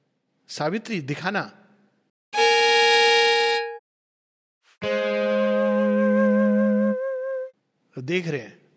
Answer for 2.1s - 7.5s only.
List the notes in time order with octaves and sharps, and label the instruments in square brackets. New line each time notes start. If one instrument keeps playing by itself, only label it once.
[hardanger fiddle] A#4 G#5
[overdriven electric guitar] G#3 [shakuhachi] C5